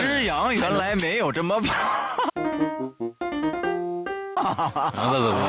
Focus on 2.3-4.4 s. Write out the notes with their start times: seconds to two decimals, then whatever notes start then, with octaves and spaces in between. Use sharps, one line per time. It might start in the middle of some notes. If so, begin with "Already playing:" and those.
2.36 D#3 F4
2.44 D#4
2.52 D4
2.58 D#3 D#4
2.79 C3
3.00 A#2
3.21 F4
3.32 D4
3.42 D#3 D#4
3.53 F4
3.63 F3 G4
4.06 G4